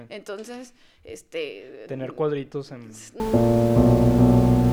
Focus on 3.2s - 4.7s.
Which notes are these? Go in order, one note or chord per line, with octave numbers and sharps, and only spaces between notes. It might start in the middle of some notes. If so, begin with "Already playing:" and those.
Already playing: A3
A#2
B1
B1